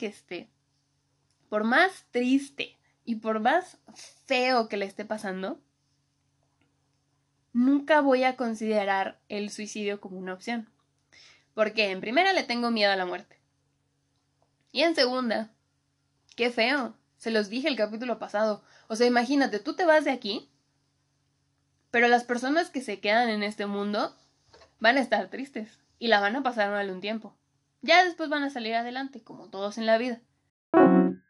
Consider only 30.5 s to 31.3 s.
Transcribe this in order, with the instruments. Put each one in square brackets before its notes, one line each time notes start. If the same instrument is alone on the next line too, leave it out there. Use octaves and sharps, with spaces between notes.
[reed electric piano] E4
F#4
C#4
C4
F#3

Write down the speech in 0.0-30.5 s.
que esté, por más triste y por más feo que le esté pasando, nunca voy a considerar el suicidio como una opción. Porque en primera le tengo miedo a la muerte. Y en segunda, qué feo. Se los dije el capítulo pasado. O sea, imagínate, tú te vas de aquí pero las personas que se quedan en este mundo van a estar tristes y la van a pasar mal un tiempo. Ya después van a salir adelante, como todos en la vida.